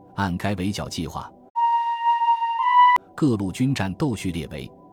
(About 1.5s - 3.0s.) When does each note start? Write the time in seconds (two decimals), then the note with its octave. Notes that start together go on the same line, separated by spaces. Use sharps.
1.56 A#5
2.59 C6
2.63 B5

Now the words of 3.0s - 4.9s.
各路军战斗序列为：